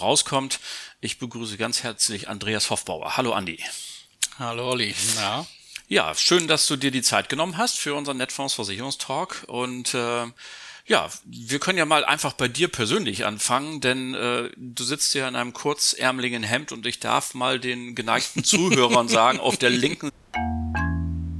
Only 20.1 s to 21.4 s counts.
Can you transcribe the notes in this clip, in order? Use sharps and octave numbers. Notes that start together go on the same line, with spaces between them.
E2 A#3 F5 F#5
E2 E3 C#4 C6 G#6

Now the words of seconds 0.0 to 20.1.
rauskommt. Ich begrüße ganz herzlich Andreas Hoffbauer. Hallo Andi. Hallo Olli. Na? Ja, schön, dass du dir die Zeit genommen hast für unseren Netfonds Versicherungstalk und äh, ja, wir können ja mal einfach bei dir persönlich anfangen, denn äh, du sitzt ja in einem kurzärmeligen Hemd und ich darf mal den geneigten Zuhörern sagen, auf der linken